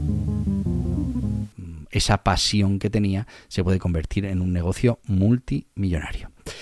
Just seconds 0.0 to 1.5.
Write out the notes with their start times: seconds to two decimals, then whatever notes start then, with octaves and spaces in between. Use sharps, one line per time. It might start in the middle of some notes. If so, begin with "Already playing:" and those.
Already playing: D#2 D3
0.08 G#2 G#3
0.27 G#2 G#3
0.47 G2 G3
0.65 C2 F2 B2 F3
0.85 F2 F3
0.97 D4
1.06 C4
1.15 B3
1.23 G#2 G#3